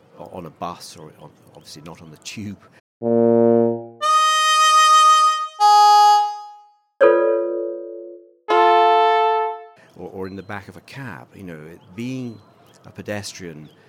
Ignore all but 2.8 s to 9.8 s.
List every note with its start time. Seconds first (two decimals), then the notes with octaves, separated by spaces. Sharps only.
3.03 A#2
4.03 D#5
5.60 G#4
7.01 F4 A4 B4 C#5 D5
8.50 F4 A4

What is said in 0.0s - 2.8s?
on a bus or on, obviously not on the tube